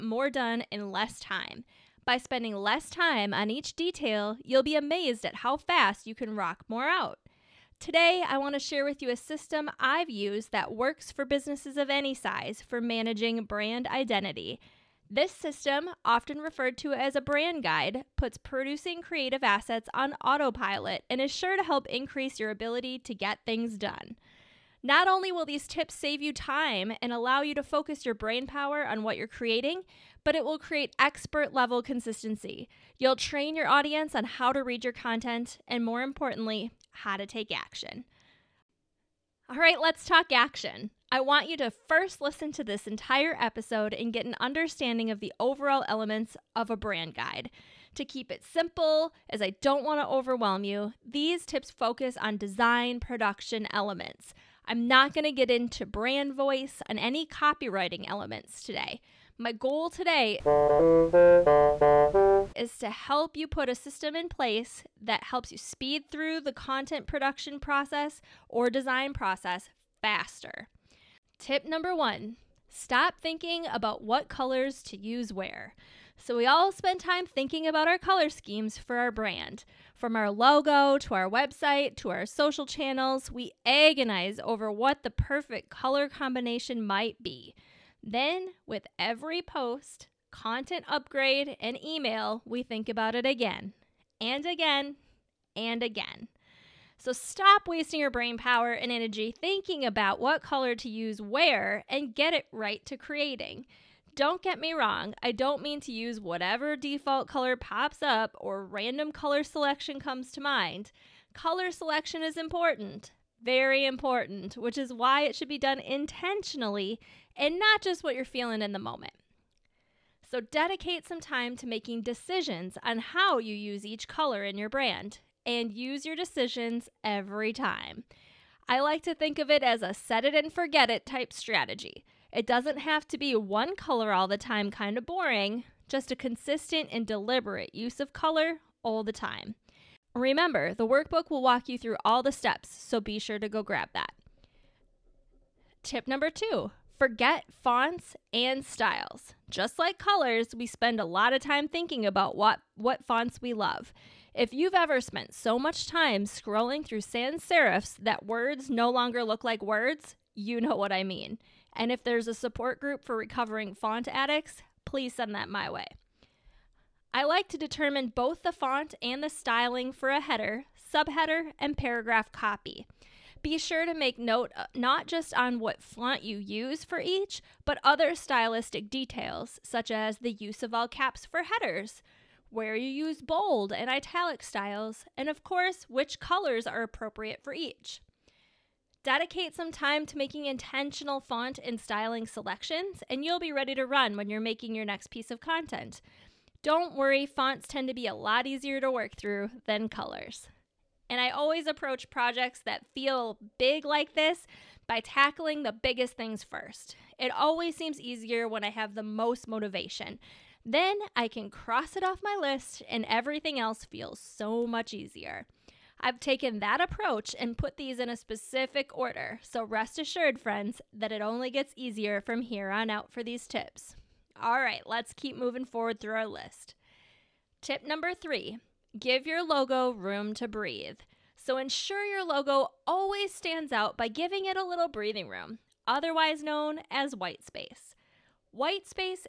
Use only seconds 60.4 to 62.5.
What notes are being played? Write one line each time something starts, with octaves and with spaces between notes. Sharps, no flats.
D3
D3
E3
F3
D3
D3
G3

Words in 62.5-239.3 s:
is to help you put a system in place that helps you speed through the content production process or design process faster. Tip number one stop thinking about what colors to use where. So, we all spend time thinking about our color schemes for our brand. From our logo to our website to our social channels, we agonize over what the perfect color combination might be. Then, with every post, content upgrade, and email, we think about it again and again and again. So stop wasting your brain power and energy thinking about what color to use where and get it right to creating. Don't get me wrong, I don't mean to use whatever default color pops up or random color selection comes to mind. Color selection is important, very important, which is why it should be done intentionally and not just what you're feeling in the moment. So, dedicate some time to making decisions on how you use each color in your brand and use your decisions every time. I like to think of it as a set it and forget it type strategy. It doesn't have to be one color all the time, kind of boring, just a consistent and deliberate use of color all the time. Remember, the workbook will walk you through all the steps, so be sure to go grab that. Tip number two forget fonts and styles. Just like colors, we spend a lot of time thinking about what, what fonts we love. If you've ever spent so much time scrolling through sans serifs that words no longer look like words, you know what I mean. And if there's a support group for recovering font addicts, please send that my way. I like to determine both the font and the styling for a header, subheader, and paragraph copy. Be sure to make note uh, not just on what font you use for each, but other stylistic details, such as the use of all caps for headers, where you use bold and italic styles, and of course, which colors are appropriate for each. Dedicate some time to making intentional font and styling selections, and you'll be ready to run when you're making your next piece of content. Don't worry, fonts tend to be a lot easier to work through than colors. And I always approach projects that feel big like this by tackling the biggest things first. It always seems easier when I have the most motivation. Then I can cross it off my list, and everything else feels so much easier. I've taken that approach and put these in a specific order, so rest assured, friends, that it only gets easier from here on out for these tips. All right, let's keep moving forward through our list. Tip number three give your logo room to breathe. So ensure your logo always stands out by giving it a little breathing room, otherwise known as white space. White space